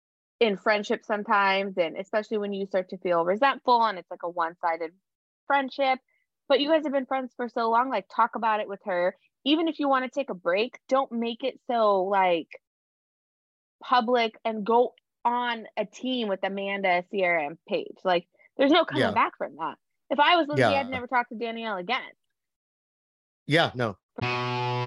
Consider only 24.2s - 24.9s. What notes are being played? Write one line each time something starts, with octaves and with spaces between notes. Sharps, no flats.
B2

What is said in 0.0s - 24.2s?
in friendship sometimes, and especially when you start to feel resentful and it's like a one sided friendship. But you guys have been friends for so long. Like talk about it with her. Even if you want to take a break, don't make it so like public and go on a team with Amanda, Ciara, and Paige. Like there's no coming back from that. If I was Lindsay, I'd never talk to Danielle again. Yeah, no coming Yeah.